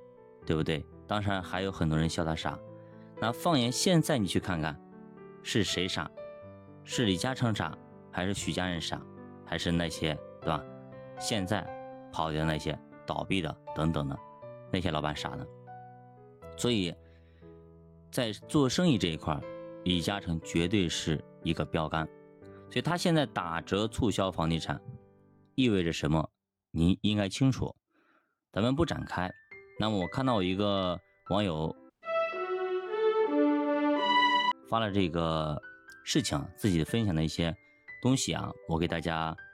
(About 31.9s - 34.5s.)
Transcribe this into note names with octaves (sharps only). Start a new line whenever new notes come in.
E5
F#4
A4
D4
D4
B5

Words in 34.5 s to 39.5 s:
发了这个事情，自己分享的一些东西啊，我给大家。